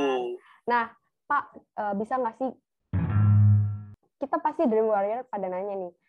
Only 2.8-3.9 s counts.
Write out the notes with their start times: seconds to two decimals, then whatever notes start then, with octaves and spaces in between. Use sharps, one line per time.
2.93 F#2
2.98 E3
3.04 B2
3.09 G#2